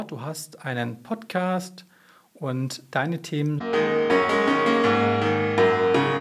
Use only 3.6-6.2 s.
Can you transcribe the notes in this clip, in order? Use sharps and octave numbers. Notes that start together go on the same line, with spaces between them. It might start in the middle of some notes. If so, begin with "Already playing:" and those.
Already playing: F#2 A#3
D#3 G#3
F#2 C#4
G#3
D#3 C#4
A#3
G#2
D#3
F#2
C#3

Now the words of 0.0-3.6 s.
du hast einen Podcast und deine Themen